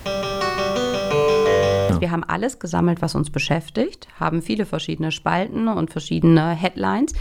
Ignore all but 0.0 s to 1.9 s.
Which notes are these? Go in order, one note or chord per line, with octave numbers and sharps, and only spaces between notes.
G3
G3
F#4
G3
B3
G3
D3
G3
G2
G3